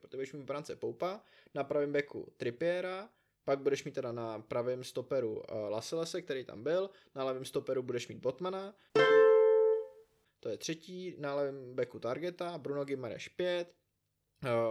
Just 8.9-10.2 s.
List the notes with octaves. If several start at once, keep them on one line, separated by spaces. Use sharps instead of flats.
A4 C5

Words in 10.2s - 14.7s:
to je třetí, na levém beku Targeta, Bruno Gimares 5, uh,